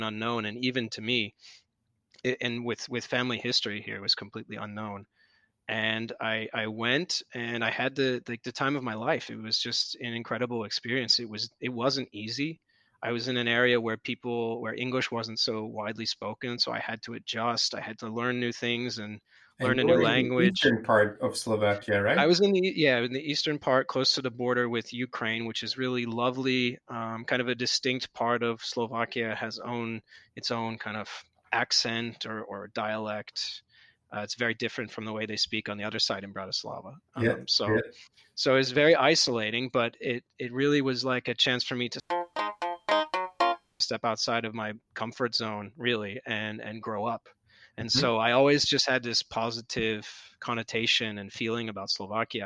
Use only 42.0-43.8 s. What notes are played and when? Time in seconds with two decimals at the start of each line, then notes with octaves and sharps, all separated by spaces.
42.10 F3
42.36 G#3 D#4
42.62 F3
42.89 G#3 D#4
43.14 F#3
43.40 A#3 C#4 F4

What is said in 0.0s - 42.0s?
unknown and even to me i- and with with family history here it was completely unknown and i i went and i had the like the time of my life it was just an incredible experience it was it wasn't easy i was in an area where people where english wasn't so widely spoken so i had to adjust i had to learn new things and learn And a new in the language Eastern part of Slovakia, right? I was in the yeah in the eastern part, close to the border with Ukraine, which is really lovely. Um, kind of a distinct part of Slovakia has own its own kind of accent or, or dialect. Uh, it's very different from the way they speak on the other side in Bratislava. Um, Yeah, so yeah. so it's very isolating, but it it really was like a chance for me to